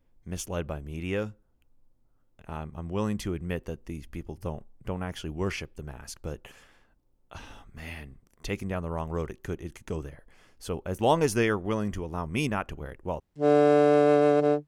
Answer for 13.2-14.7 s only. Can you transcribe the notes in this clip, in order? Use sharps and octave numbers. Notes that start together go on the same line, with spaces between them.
D3
D3